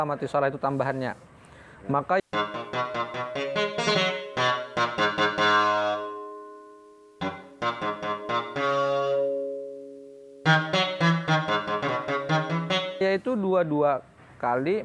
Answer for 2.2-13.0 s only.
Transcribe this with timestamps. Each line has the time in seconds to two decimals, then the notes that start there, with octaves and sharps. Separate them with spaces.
2.33 G#2
2.54 A#2
2.73 B2
2.94 A#2
3.14 B2
3.35 C#3
3.56 G#3
3.78 A#3
3.87 G#3
3.96 F#3
4.37 B2
4.77 A#2
4.98 G#2
5.18 G#2
5.38 G#2
7.21 F#2
7.62 A#2
7.82 G#2
8.03 G#2
8.29 A#2
8.56 C#3
10.46 D#3
10.73 F#3
11.00 E3
11.28 D#3
11.48 G#2
11.67 G#2
11.82 C#3
11.89 B2
12.08 C#3
12.29 D#3
12.50 E3
12.70 F#3